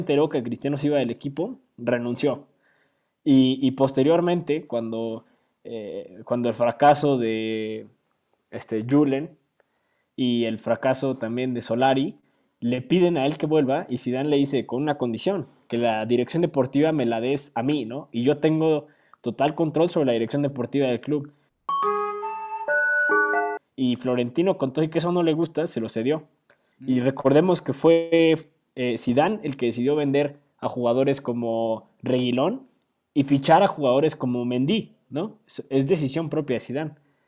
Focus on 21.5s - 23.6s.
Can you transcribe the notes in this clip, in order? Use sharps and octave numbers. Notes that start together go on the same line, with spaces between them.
C#6
G#4 D#6
A5
D5 F#6
D#4 G#4
F5 A5